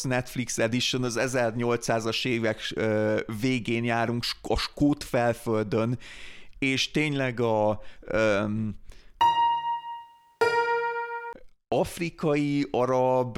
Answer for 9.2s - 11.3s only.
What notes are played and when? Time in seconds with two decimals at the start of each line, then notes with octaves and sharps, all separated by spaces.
9.21 A#5
10.41 A#4